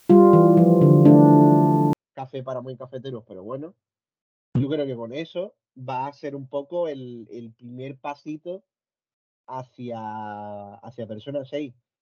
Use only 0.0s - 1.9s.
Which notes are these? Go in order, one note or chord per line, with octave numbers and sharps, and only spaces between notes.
G3 F4
E3
F3
D3
A3 D4